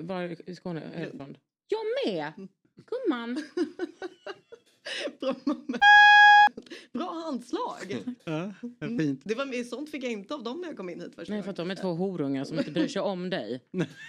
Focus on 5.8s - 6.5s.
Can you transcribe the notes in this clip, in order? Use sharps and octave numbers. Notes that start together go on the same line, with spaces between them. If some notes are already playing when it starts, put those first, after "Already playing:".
G#5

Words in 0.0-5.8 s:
Var i Skåne är du ifrån? Jag med! Gumman! Bra,